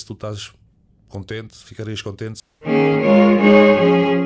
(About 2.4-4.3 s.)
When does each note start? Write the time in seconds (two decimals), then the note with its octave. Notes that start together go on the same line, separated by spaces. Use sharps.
2.64 D#3 A#3 C#4 G#4
3.01 G#3 F4 A#4 C#5
3.38 G#3 D#4 G#4 C#5
3.76 F3 C#4 G#4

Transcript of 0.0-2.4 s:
se tu estás contente, ficarias contente